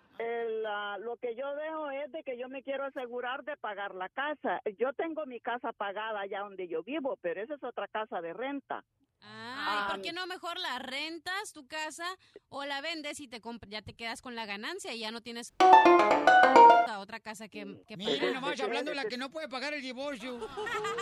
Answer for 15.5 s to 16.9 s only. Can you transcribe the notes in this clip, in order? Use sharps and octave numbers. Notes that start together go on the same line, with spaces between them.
F#4
A5
F4
G#3
D3
F#5
C4
A#4
F5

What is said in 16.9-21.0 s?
a otra casa que, que Mire pagar? nomás hablando de la que no puede pagar el divorcio.